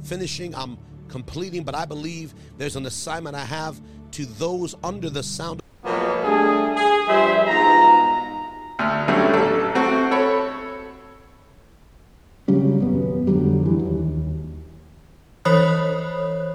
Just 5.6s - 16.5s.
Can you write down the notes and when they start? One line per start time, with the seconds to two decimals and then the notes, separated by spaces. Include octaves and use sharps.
5.85 B2 F3 F#3 G#3 A#3 B3
6.24 G3 A3 D4 G#4
6.76 G#4
7.08 G2 F3 G3 C5 E5
7.48 G#2 B2 F4 A#5
8.79 D2 F6
9.08 D3 F#3 G3 A3 C#4
9.34 A1 A4
9.75 A3 C4 F#4
10.11 A4 C#5 B5
12.48 C#3 F#3 G3 C#4
12.78 D#1 F#2 B3
13.27 F2 D3 F#3 G3
13.63 G2 E3
13.79 D#2
15.45 E3 C5 C#5 B5 D#6 F#6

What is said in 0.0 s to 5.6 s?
finishing, I'm completing, but I believe there's an assignment I have to those under the sound